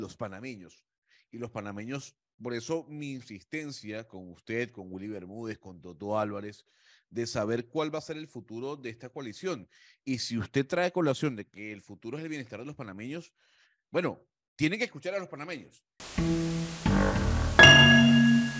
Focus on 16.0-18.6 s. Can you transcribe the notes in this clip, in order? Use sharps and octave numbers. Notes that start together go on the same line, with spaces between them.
E3
G1
D#1
C#3 A#3 G#6 F7